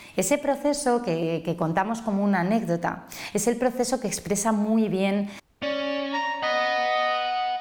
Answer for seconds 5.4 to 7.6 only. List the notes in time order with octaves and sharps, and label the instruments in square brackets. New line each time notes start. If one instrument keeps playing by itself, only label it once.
[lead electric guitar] C#4 [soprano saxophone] D5
[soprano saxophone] A#5
[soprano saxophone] D#5 [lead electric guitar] F#5 B5